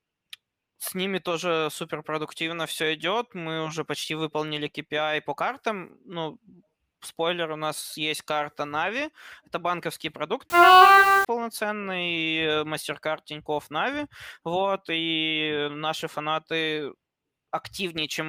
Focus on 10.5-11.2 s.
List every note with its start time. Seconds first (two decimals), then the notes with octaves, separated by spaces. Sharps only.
10.53 F4
10.63 F#4
10.81 G4
10.99 G4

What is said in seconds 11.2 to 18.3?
полноценный, MasterCard Тинькофф NAVI. Вот, и наши фанаты активнее, чем